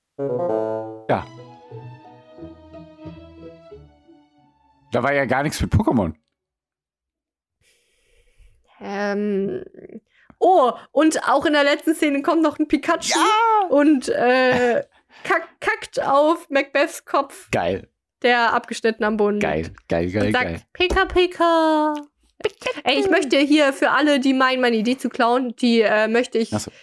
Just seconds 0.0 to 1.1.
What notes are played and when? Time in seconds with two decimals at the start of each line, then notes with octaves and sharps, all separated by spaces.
0.19 C#3
0.29 B2
0.39 F3
0.49 A2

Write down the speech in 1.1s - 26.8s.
Ja. Da war ja gar nichts mit Pokémon. Ähm, Oh, und auch in der letzten Szene kommt noch ein Pikachu und äh, kack, kackt auf Macbeths Kopf, Geil, der abgeschnitten am Boden geil, geil, geil, und sagt, geil. Pika Pika. Ey, ich möchte hier für alle, die meinen, meine Idee zu klauen, die äh, möchte ich so.